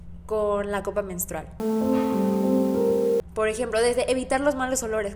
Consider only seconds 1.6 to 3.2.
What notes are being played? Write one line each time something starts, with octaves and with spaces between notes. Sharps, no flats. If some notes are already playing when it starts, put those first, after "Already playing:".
Already playing: A3
C4
G3
C4
A#4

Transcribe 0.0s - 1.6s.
con la copa menstrual?